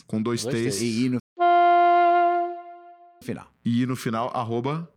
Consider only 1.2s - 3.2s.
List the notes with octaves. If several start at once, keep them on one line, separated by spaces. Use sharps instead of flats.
F4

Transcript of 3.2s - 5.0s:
final. E no final, arroba